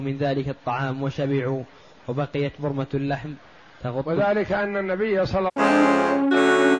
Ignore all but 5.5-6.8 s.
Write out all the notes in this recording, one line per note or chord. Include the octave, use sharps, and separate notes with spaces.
F2 C3 F3 G#3 C4 C#4
D4
C#4
D3 F#3 A3 D4 F#4